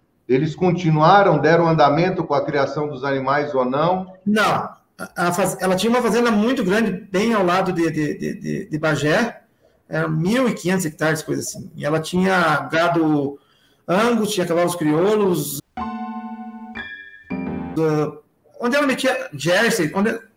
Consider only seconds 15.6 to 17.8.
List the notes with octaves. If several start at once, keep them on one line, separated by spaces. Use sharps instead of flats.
A3 A#3 F#5 A5 C6
G#6 A6 D7
F2 G3 D7
D#2